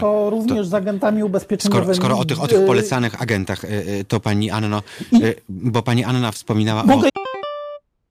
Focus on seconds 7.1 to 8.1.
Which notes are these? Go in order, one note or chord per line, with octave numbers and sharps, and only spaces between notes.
G4
C5
G4
D5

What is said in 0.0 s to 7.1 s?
to również to z agentami ubezpieczeniowymi. Skoro, skoro o, tych, o tych e, polecanych agentach, to pani Anno, I, bo pani Anna wspominała Mogę o...